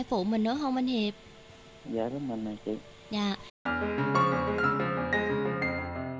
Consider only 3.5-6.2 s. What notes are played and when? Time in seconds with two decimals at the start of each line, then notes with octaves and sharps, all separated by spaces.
3.65 E2 F6
3.81 G#3
3.98 C#3
4.14 F3 C#6
4.32 E2
4.47 G#3
4.58 F6
4.63 C#3 E6
4.80 F3
4.97 E2
5.13 G#3 A#6
5.30 C#3
5.45 F3
5.61 F2 C7
5.78 F2
5.95 C3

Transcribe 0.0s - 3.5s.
phụ mình nữa không anh hiệp Dạ đúng mình nè chị. dạ